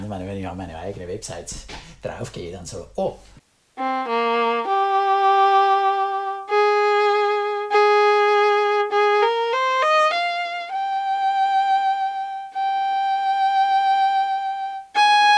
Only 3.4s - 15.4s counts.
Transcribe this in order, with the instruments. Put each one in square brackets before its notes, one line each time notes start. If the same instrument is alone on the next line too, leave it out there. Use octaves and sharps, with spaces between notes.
[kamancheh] C4
A#3
G4
G#4
G#4
G#4
A#4
C5
D#5
F5
G5
G5
G#5